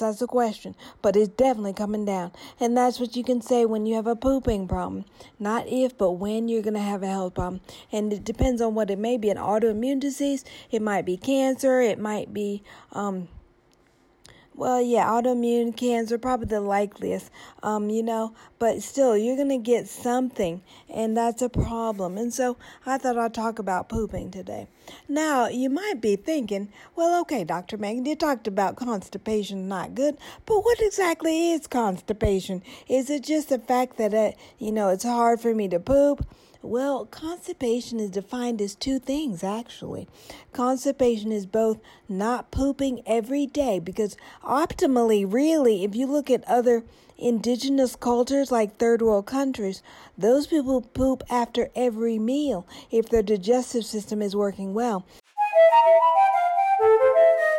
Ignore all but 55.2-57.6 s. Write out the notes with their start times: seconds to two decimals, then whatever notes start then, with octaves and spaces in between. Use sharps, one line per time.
55.38 G#5
55.54 E5
55.70 A#5
55.85 E5
56.01 B5
56.15 G5
56.34 F5
56.56 G5
56.80 A4
57.00 C5
57.14 E5
57.37 D#5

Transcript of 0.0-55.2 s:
That's the question. But it's definitely coming down. And that's what you can say when you have a pooping problem. Not if, but when you're going to have a health problem. And it depends on what it may be an autoimmune disease, it might be cancer, it might be, um, Well, yeah, autoimmune cancer probably the likeliest, um, you know, but still, you're gonna get something, and that's a problem. And so, I thought I'd talk about pooping today. Now, you might be thinking, well, okay, Dr. Megan, you talked about constipation not good, but what exactly is constipation? Is it just the fact that, uh, you know, it's hard for me to poop? Well, constipation is defined as two things, actually. Constipation is both not pooping every day, because optimally, really, if you look at other indigenous cultures like third world countries, those people poop after every meal if their digestive system is working well.